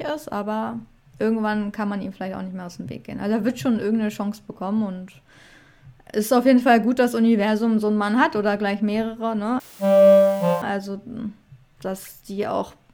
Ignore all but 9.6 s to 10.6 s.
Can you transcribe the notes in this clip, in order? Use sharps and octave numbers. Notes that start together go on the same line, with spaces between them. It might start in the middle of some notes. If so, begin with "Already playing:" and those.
G3
F3